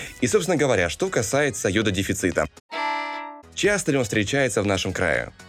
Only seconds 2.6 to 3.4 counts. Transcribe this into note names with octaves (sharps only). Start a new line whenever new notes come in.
D4 E4 A5 A#5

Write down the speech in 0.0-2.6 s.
И, собственно говоря, что касается йододефицита.